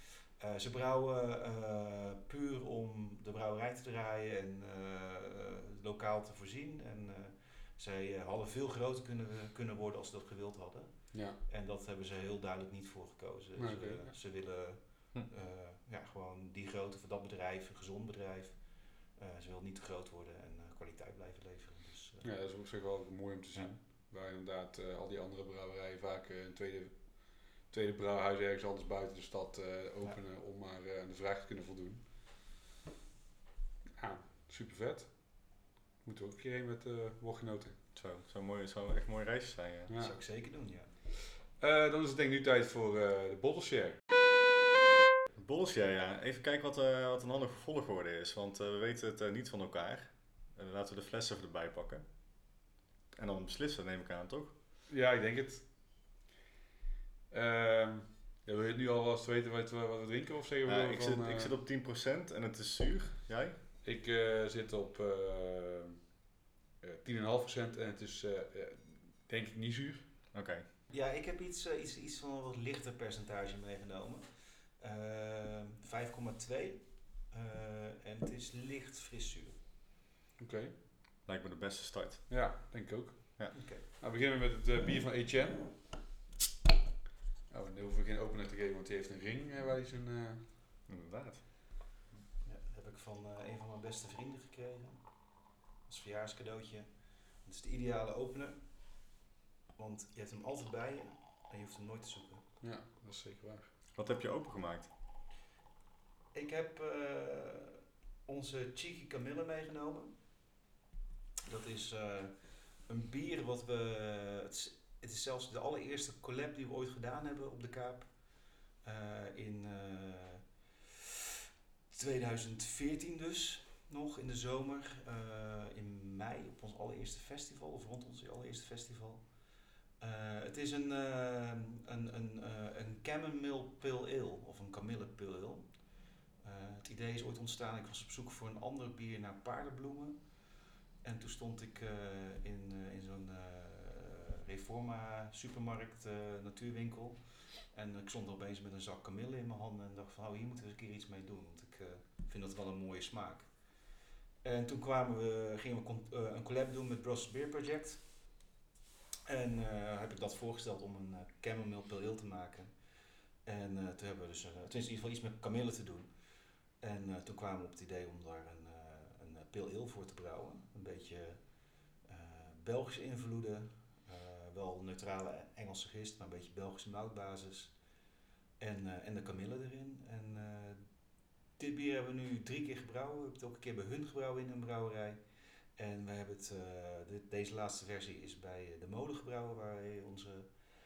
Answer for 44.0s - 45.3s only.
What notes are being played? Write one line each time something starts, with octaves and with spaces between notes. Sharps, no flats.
B4
C5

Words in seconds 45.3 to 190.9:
Bols, ja, ja. Even kijken wat, eh, wat een handige volgorde is, want eh, we weten het niet van elkaar. Laten we de fles even erbij pakken. En dan beslissen, neem ik aan, toch? Ja, ik denk het. Ehm ja, wil je het nu al wel eens weten wat we, wat we drinken of zeggen we Ja, ik, van, zit, eh, ik zit op 10% en het is zuur. Jij? Ik eh, zit op eh eh 10,5% en het is eh, eh, denk ik niet zuur. Oké. Ja, ik heb iets, eh, iets, iets van een wat lichter percentage meegenomen. Eh 5,2. Eh, en het is licht friszuur. Oké. Lijkt me de beste start. Ja, denk ik ook. Oké. Nou, we beginnen met het eh, bier van Etienne. Oh, dan hoeven we geen opener te geven, want die heeft een ring eh, waar hij zijn... eh, Inderdaad. Ja, dat heb ik van eh, een van mijn beste vrienden gekregen. Als verjaarscadeautje. Het is de ideale opener. Want je hebt hem altijd bij je. En je hoeft hem nooit te zoeken. Ja, dat is zeker waar. Wat heb je opengemaakt? Ik heb eh, onze Cheeky Camille meegenomen. Dat is eh, een bier wat we... Het is, het is zelfs de allereerste collab die we ooit gedaan hebben op de Kaap. Eh, in eh, 2014 dus, nog in de zomer. eh, in mei op ons allereerste festival, of rond ons allereerste festival. Eh, het is een, eh, een, een, eh, een chamomile pale ale, of een kamille. Eh, het idee is ooit ontstaan, ik was op zoek voor een ander bier naar paardenbloemen. En toen stond ik eh, in, eh, in zo'n eh, Reforma supermarkt, natuurwinkel. En ik stond opeens met een zak kamille in mijn handen en dacht van, oh, hier moeten we eens een keer iets mee doen. Want ik vind dat wel een mooie smaak. En toen kwamen we, gingen we een collab doen met Brussels Beer Project. En heb ik dat voorgesteld om een uh, chamomile pale ale te maken. En toen hebben we dus, uh, in ieder geval iets met kamille te doen. En toen kwamen we op het idee om daar een, pale ale voor te brouwen. Een beetje uh, Belgische invloeden. Uh, wel neutrale Engelse gist, maar een beetje Belgische moutbasis. En, uh, en de kamille erin. En dit bier hebben we nu drie keer gebrouwen. We hebben het ook een keer bij hun gebrouwen in een brouwerij. En we hebben het, deze laatste versie is bij de molen gebrouwen, waar wij onze